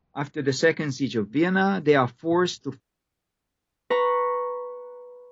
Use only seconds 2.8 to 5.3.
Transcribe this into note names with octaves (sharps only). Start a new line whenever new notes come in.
B4 A#5 C#6